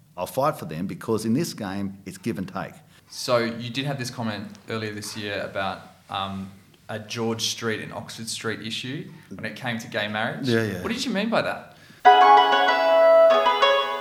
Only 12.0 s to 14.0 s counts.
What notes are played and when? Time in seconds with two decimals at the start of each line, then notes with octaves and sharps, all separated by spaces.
12.05 C#4 E4 G#4 F#5 B5
12.21 G#5 C#6
12.37 F#5 B5
12.52 C#5 F#5
12.68 B4 E5
13.30 B3 G#4 C#5
13.46 B4
13.62 C#5